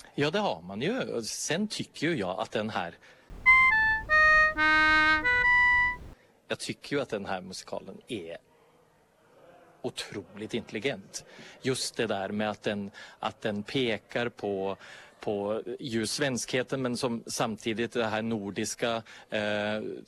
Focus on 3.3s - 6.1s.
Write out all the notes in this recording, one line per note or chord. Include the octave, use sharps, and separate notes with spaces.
C6
A5
D#5
D#4
B4
B5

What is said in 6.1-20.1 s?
jag tycker ju att den här musikalen är otroligt intelligent. Just det där med att den, att den pekar på på ju svenskheten men som samtidigt det här nordiska eh,